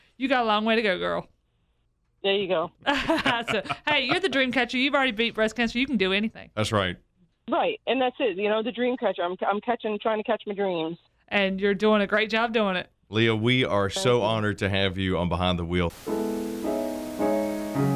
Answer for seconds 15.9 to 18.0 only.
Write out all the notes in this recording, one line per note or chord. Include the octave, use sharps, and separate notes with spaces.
G#3 B3 E4 A4
B3 D#4 G#4 C#5 E5
G#3 D#4 G#4 C#5 E5
C#3 F#3 C#4 G#4